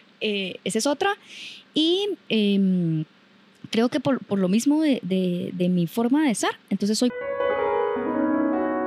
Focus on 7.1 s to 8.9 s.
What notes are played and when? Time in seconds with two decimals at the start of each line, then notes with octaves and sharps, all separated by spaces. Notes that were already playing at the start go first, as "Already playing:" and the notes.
Already playing: B4
7.21 C#5
7.40 B4
7.50 G#4
7.59 A#4
7.96 B3
8.06 D#4
8.14 C#4
8.34 E4
8.53 F#4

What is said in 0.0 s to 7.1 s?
Eh, esa es otra. Y em, creo que por, por lo mismo de, de- de mi forma de ser, entonces soy